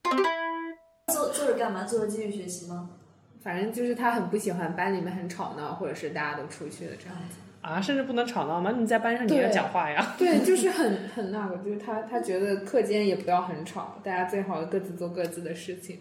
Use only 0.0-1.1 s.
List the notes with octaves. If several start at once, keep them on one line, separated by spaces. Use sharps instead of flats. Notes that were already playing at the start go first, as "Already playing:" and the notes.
F4
C4
G4
E4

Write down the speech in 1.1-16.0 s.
坐坐着干嘛？坐着继续学习吗？反正就是他很不喜欢班里面很吵闹，或者是大家都出去了这样子。啊，甚至不能吵闹吗？你在班上你要讲话呀。对，就是很很那个，就是他他觉得课间也不要很吵，大家最好各自做各自的事情。